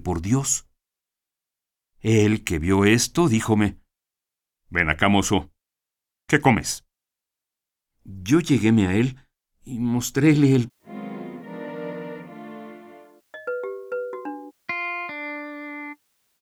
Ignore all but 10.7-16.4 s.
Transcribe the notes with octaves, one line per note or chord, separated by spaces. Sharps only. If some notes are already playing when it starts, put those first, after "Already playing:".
D#3 F#3 G#3 B3 C4 F4
D#3 F3 B3 D4 A#4
A3 D4 F4
D#5
B4
G4
B4
F#4
D4
F4
D4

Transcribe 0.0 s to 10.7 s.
por Dios. Él que vio esto, díjome, Ven acá, mozo. ¿Qué comes? Yo lleguéme a él y mostréle el